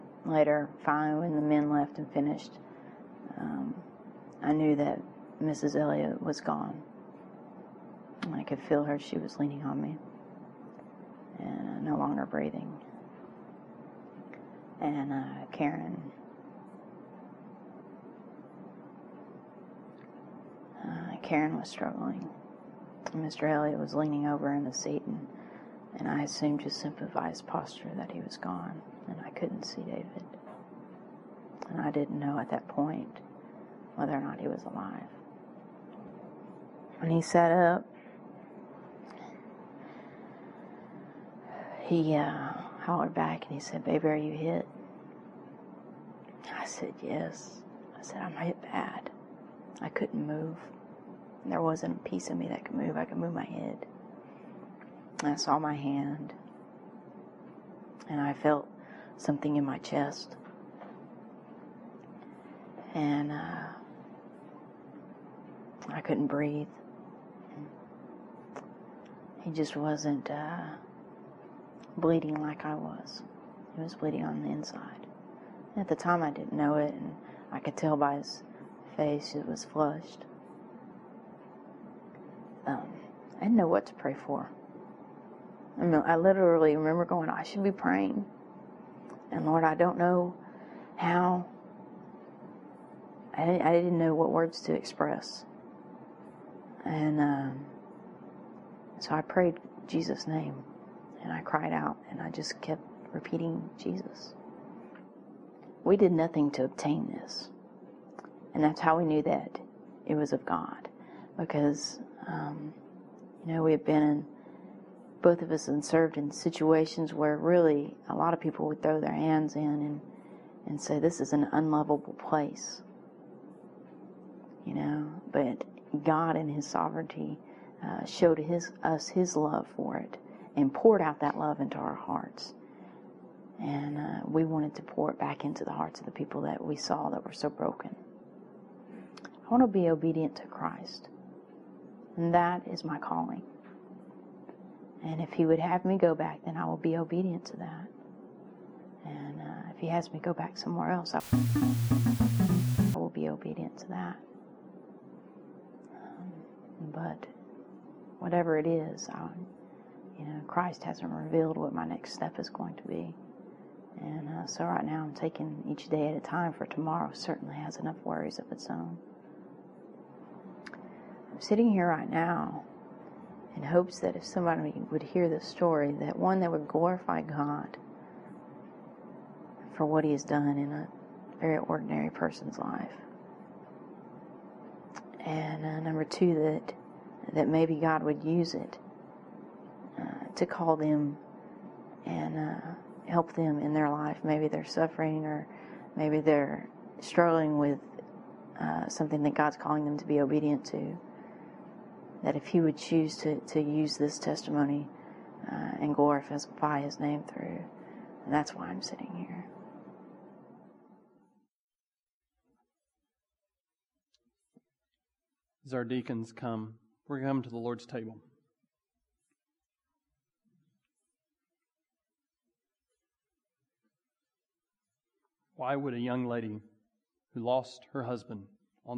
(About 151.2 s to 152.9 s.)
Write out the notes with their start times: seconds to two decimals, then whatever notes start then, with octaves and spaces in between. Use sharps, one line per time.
151.33 A#2 B3 C#4
151.56 D4
151.62 A#2 B3 C#4
151.91 A#2 B3 C#4
152.06 A#3 C4
152.20 A#2 A3 B3
152.40 F#3 G#3
152.49 B2 F3 G3
152.78 B2 F#3 G#3